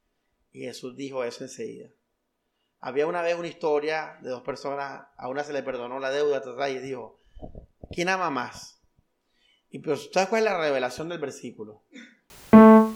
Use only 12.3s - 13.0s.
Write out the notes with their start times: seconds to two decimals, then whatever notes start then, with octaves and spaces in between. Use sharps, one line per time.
12.53 A3